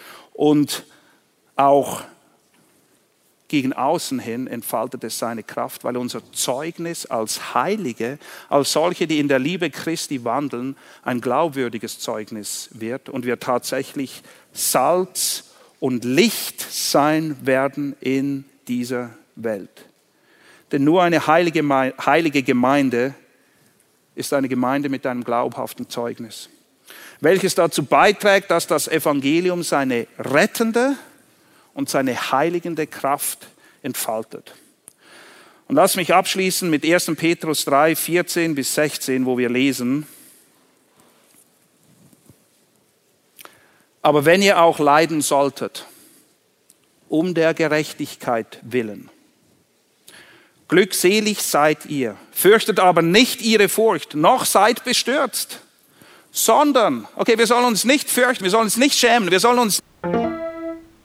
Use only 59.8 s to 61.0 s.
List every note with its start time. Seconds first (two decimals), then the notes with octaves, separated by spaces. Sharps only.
60.04 F3
60.14 A#3
60.23 E4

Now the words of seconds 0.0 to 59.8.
Und auch gegen außen hin entfaltet es seine Kraft, weil unser Zeugnis als Heilige, als solche, die in der Liebe Christi wandeln, ein glaubwürdiges Zeugnis wird und wir tatsächlich Salz und Licht sein werden in dieser Welt. Denn nur eine heilige, Gemeinde ist eine Gemeinde mit einem glaubhaften Zeugnis, welches dazu beiträgt, dass das Evangelium seine rettende, und seine heiligende Kraft entfaltet. Und lass mich abschließen mit 1. Petrus 3, 14 bis 16, wo wir lesen, aber wenn ihr auch leiden solltet, um der Gerechtigkeit willen, glückselig seid ihr, fürchtet aber nicht ihre Furcht, noch seid bestürzt sondern, okay, wir sollen uns nicht fürchten, wir sollen uns nicht schämen, wir sollen uns